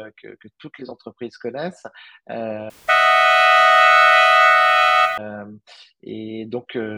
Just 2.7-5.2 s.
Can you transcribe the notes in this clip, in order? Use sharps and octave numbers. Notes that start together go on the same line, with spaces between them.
D#5 E5 F#5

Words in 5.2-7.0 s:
et donc